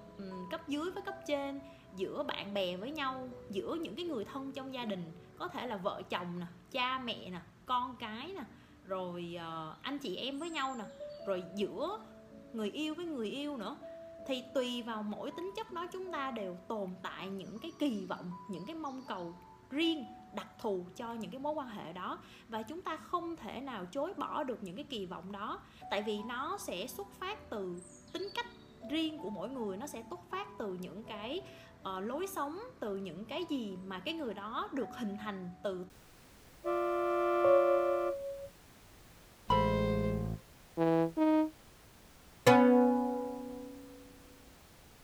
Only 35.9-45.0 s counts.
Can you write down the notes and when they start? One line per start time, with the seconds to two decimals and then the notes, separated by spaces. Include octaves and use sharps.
36.65 F4 D5 E5
37.45 C#5
39.50 A1 G#3 A4 C5 B5
40.78 E3
41.17 D#4
42.47 B3 C#4